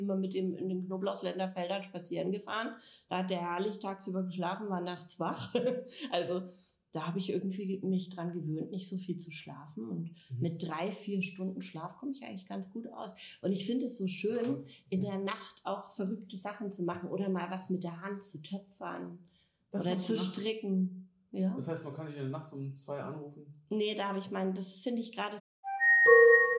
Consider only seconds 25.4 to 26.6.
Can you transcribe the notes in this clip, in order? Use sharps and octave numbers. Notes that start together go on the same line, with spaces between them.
G5
A#6
A#4 B4 C#6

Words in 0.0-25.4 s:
immer mit dem in den Knoblauchsländer Feldern spazieren gefahren. Da hat der herrlich tagsüber geschlafen, war nachts wach. also da habe ich irgendwie mich dran gewöhnt, nicht so viel zu schlafen. Und mhm. mit drei, vier Stunden Schlaf komme ich eigentlich ganz gut aus. Und ich finde es so schön, in der Nacht auch verrückte Sachen zu machen oder mal was mit der Hand zu töpfern das oder zu stricken. Ja. Das heißt, man kann dich in der Nacht um zwei anrufen? Nee, da habe ich meinen, das finde ich gerade